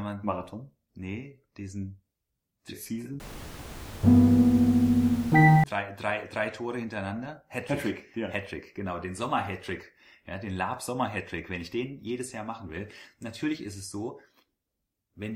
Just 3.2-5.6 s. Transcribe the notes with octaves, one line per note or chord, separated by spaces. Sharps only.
G2 E3 A#3 B3
D#3 D#4 G5 B6